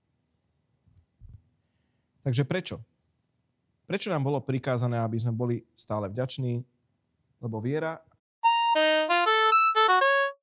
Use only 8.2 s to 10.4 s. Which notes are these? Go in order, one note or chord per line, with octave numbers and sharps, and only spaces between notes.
A#5
D#4
F4
A4
E6
A4
F#4
C#5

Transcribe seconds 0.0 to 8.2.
Takže prečo? Prečo nám bolo prikázané, aby sme boli stále vďační? Lebo viera,